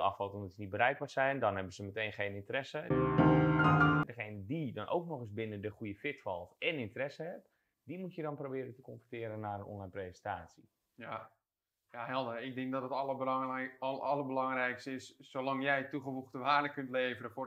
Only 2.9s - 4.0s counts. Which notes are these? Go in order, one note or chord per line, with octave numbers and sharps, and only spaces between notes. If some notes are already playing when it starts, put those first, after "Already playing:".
Already playing: D2 C3 D#3 D6
D2 C3 D#3
F6
D#2 D3 C6 D#6
D6 F6